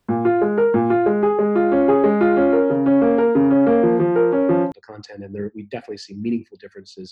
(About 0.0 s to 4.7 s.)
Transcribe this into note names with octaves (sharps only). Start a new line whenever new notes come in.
A#2
F4
G#3
A#4
A#2
F4
G#3
G#4
G#3
F4
C#4
G#4
G#3
F4
C#4
A#4
C#3
C#4
A#3
A#4
C#3
C#4
A#3
F3
F3
A#4
C#4
F3